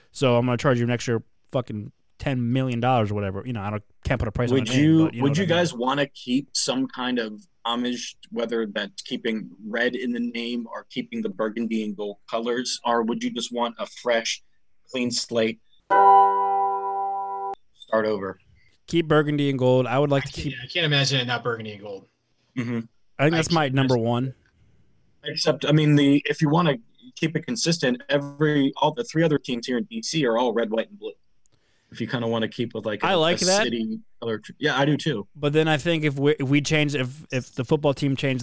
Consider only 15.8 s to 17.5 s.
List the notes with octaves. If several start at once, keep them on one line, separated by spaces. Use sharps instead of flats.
G3 B4 A#5